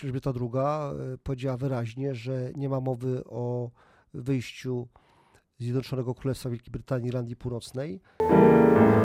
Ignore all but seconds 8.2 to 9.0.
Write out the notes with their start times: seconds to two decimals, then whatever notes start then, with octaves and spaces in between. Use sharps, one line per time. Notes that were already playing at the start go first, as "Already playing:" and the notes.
Already playing: E2 A4
8.29 C#3 E3 G3 A#3
8.76 A1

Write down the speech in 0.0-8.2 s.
Elżbieta II e, powiedziała wyraźnie, że nie ma mowy o wyjściu Zjednoczonego Królestwa Wielkiej Brytanii i Irlandii Północnej,